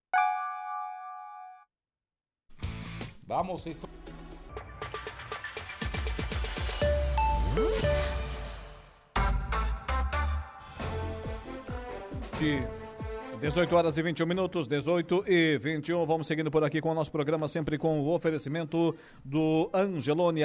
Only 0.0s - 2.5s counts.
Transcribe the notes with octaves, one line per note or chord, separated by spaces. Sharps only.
F#5 G#5 D6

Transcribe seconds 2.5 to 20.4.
Vamos, vocês. De 18 horas e 21 minutos, 18 e 21. Vamos seguindo por aqui com o nosso programa, sempre com o oferecimento do Angelone.